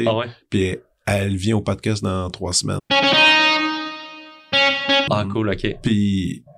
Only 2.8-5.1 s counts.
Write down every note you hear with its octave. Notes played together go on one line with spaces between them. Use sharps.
C#4
C#4
D#4
C#4
C#4